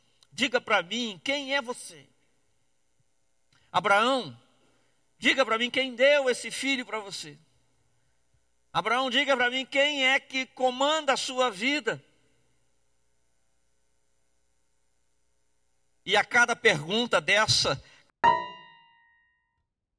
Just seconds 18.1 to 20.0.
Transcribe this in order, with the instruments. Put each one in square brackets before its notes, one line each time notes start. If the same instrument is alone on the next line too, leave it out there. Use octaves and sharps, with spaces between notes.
[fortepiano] A#5 B5